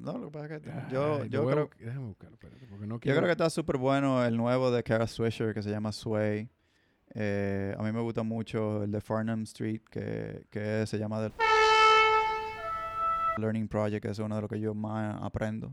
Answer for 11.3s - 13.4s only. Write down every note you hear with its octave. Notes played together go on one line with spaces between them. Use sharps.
A4
E5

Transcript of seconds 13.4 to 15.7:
Learning Project, que es uno de los que yo más aprendo.